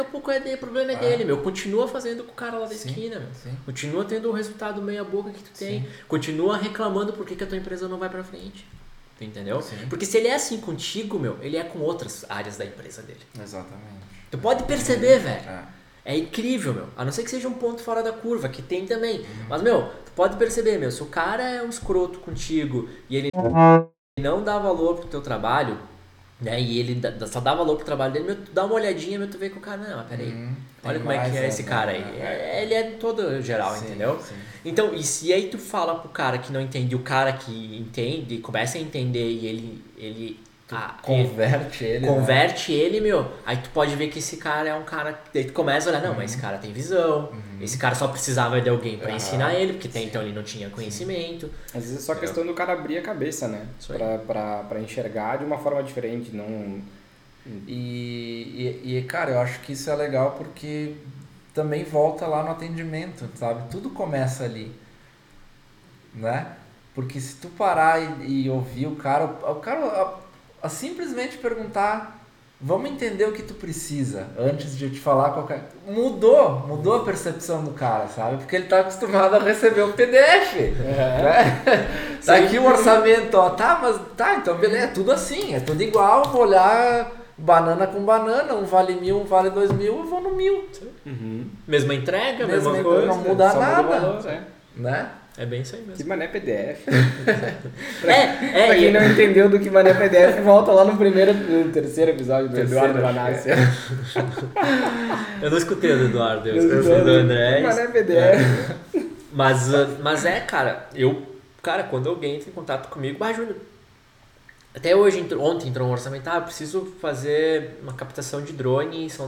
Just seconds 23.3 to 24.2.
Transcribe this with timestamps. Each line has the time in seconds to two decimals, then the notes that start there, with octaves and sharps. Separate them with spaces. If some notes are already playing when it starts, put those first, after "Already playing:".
23.36 F#3
23.41 A#2
23.47 F2
23.52 E3